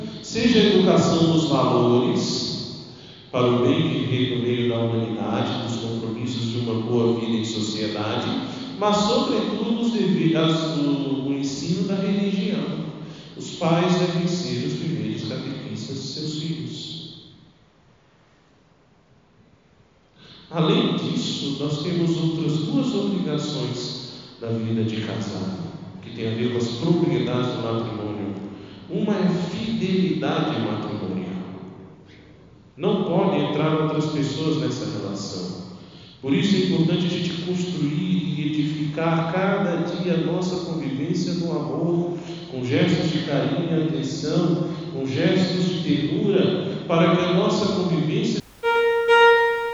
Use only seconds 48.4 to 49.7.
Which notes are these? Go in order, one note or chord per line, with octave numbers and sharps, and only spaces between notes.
A#4
A#4